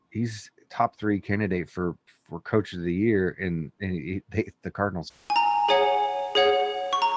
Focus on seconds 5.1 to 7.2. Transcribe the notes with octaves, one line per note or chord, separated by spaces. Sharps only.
G#5
A#5
G#4 C#5 F#5 G#5
G#4 C#5 F#5
C#6
A#5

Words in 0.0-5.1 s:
he's top three candidate for for coach of the year, and and he, they, the Cardinals